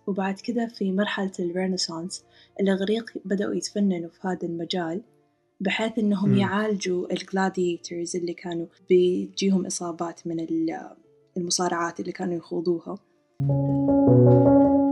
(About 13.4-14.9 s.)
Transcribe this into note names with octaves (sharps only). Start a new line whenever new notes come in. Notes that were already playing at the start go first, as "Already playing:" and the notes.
Already playing: C#3
C#4
C#4
C#4
B2
C#4
C#4
C#4